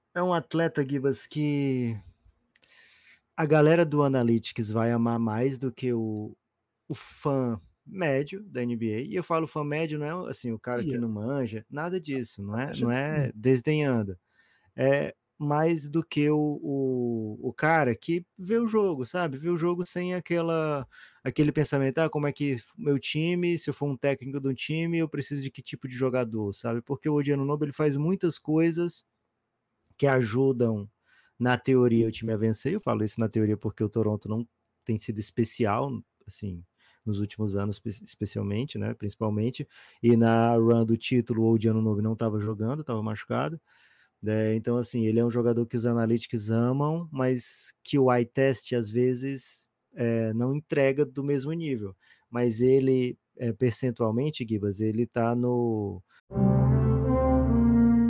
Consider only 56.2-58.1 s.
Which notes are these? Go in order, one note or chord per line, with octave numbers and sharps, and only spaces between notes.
D2 C3 G3
A3
D2 C3 C4
A#3